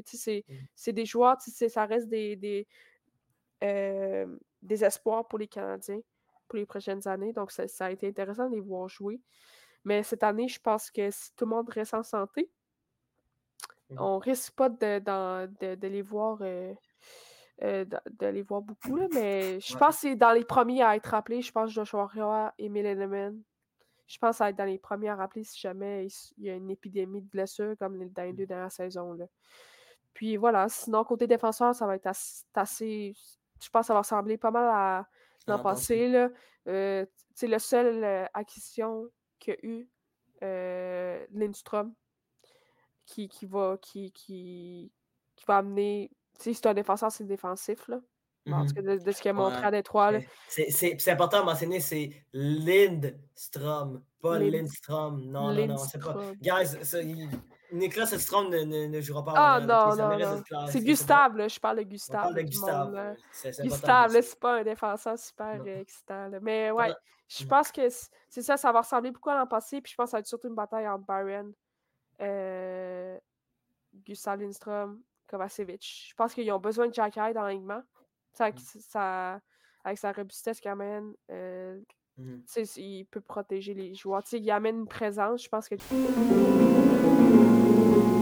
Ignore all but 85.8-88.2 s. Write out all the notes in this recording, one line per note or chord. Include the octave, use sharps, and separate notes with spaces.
C4
B3
A#3
C#3 G3 A3
C4
A3 B3
E3
A#3 C4
C#3 B3 C#4
B3 C#4
E3
B3 C#4
A#2 A#3 C4
A3
G#3 A#3
F#3
A#2 G#3
A3
F#3
G#3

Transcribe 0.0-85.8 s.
Tu sais, c'est mm. des joueurs, tu sais, ça reste des, des, euh, des, espoirs pour les Canadiens pour les prochaines années. Donc, ça, a été intéressant de les voir jouer. Mais cette année, je pense que si tout le monde reste en santé, mm. on risque pas de, de, de les voir euh, d'aller voir beaucoup, là, mais je pense que c'est dans les premiers à être rappelés. Je pense Joshua Roy et Milleneman. Je pense à être dans les premiers à rappeler si jamais il y a une épidémie de blessures comme dans les deux dernières saisons. Là. Puis voilà, sinon, côté défenseur, ça va être assez. Je pense que ça va ressembler pas mal à l'an passé. Là. Euh, c'est la seule euh, acquisition qu'il y a eu, euh, Lindstrom, qui, qui, va, qui, qui, qui va amener si c'est un défenseur, c'est défensif, là. En tout mhm. cas, de, ce qu'il a montré à Détroit. C'est important de mentionner, c'est Lindstrom, pas Lindstrom. Non, non, non, c'est pas. Guys, Nicolas Lindstrom ne, ne, jouera pas Ah non, non, non. C'est Gustave, là. Je parle de Gustave. parle de Gustave. Gustave, là, c'est pas un défenseur super excitant. Là. Mais ouais, je pense que c'est ça, ça va ressembler beaucoup à l'an passé. Puis je pense que ça va être surtout une bataille entre Byron, euh, Gustave Lindstrom Kovacevic. Je pense qu'ils ont besoin de Jack dans l'alignement. Mm. Ça, avec sa robustesse qu'il amène, euh, mm. il peut protéger les joueurs. il amène une présence. Je pense que mm.